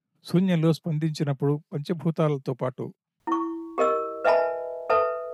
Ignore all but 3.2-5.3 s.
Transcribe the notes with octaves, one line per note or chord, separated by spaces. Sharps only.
E4 C#6
G4 A#4 D#5 E6
B4 D#5 E5 G#5 A5 B5
A4 B4 E5 A5